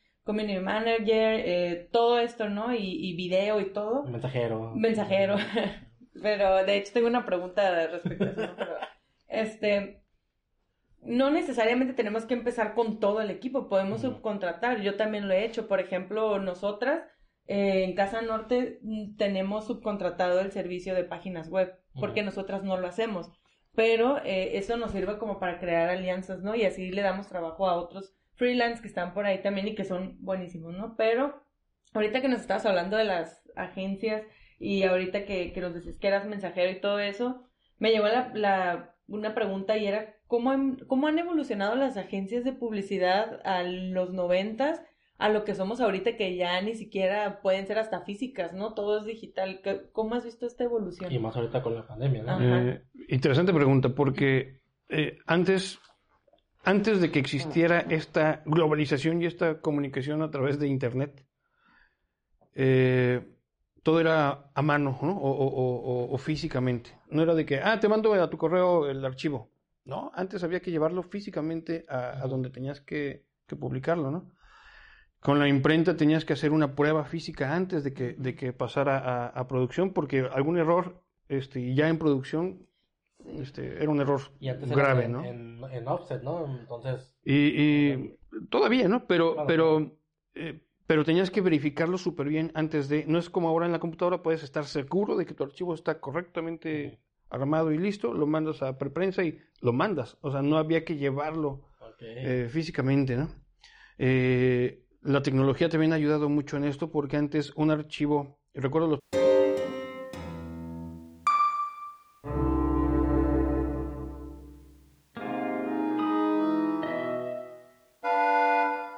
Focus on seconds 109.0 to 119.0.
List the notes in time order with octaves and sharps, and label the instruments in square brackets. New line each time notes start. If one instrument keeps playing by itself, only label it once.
[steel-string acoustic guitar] D4 G4 A4 A#4 C5 D#5
C4
E2
[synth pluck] D6
[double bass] C2 D3
[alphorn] G#2 [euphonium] C3 [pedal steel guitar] A#3 F4
[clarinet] D#4 [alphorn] G#4
[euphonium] G#3 [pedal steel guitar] B5 D#6
[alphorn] E3
[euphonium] B2 [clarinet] F#4 [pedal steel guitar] D#5 E5
[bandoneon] D4 B4 F5